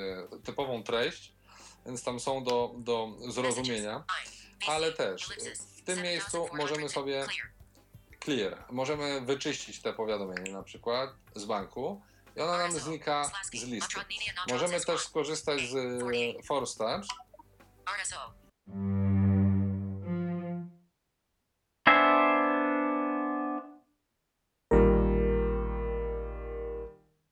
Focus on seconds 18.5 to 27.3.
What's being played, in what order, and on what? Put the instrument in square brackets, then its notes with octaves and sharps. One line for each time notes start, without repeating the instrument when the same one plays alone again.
[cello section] G2
F3
[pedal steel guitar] B3 D4 C5 E5 G#5
[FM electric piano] A1 A#4 [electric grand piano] A#2 D#3 G3